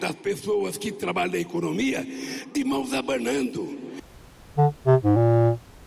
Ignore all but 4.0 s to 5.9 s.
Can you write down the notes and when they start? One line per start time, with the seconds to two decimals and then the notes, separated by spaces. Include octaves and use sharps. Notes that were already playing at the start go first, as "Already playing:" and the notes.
4.58 D3
4.87 C3
5.04 G#2
5.16 A#2